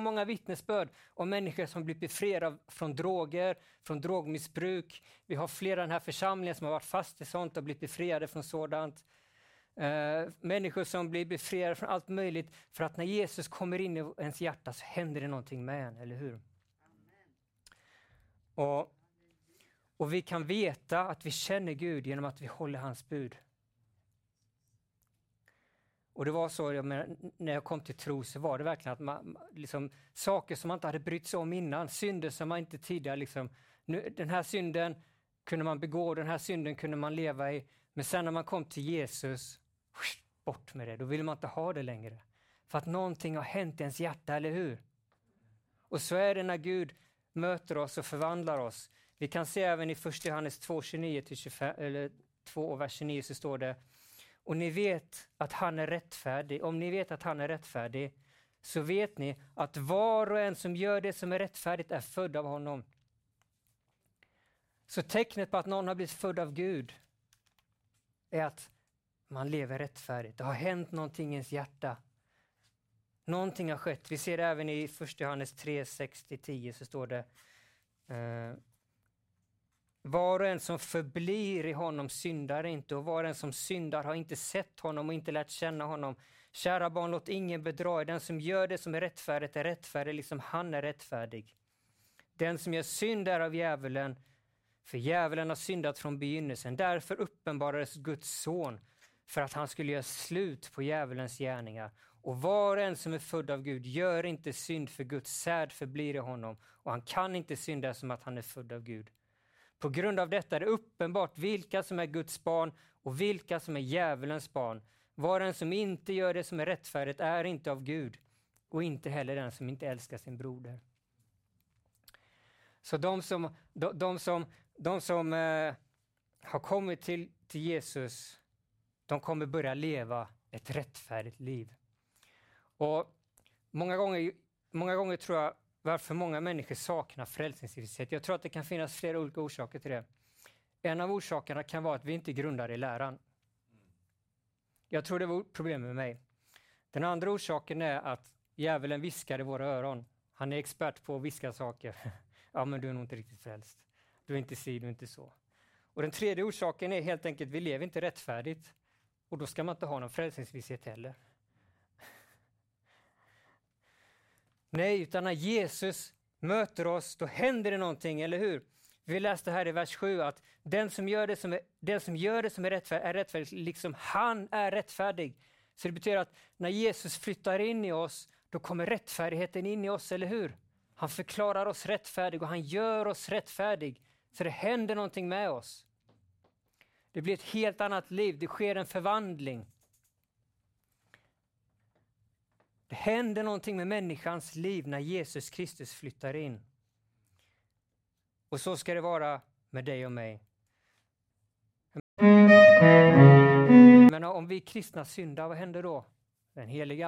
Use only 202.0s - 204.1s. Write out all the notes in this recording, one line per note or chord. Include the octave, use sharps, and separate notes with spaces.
G#3
D#5
E3
C#3
B3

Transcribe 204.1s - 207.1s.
menar, om vi kristna syndar, vad händer då? Den heliga